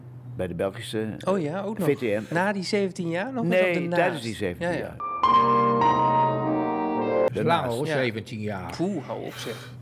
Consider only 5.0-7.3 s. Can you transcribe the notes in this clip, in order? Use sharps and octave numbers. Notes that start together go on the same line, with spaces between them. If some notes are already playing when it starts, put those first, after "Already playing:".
Already playing: D6
C3 D#3 G3 A#3 D4 C6
C3 F#3 A3 D#4 A#5
F#3 A#3 D#4 G4
A#2 G3 D4 A4 C5